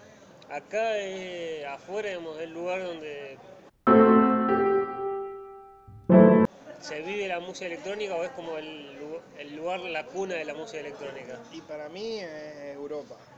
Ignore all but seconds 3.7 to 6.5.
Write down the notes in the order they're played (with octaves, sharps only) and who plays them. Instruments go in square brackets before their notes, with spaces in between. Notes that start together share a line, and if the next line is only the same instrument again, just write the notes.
[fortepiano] A3 C4 F#4 [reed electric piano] E6
[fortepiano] G4
[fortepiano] E3 A3 E4 [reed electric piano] F#3 C5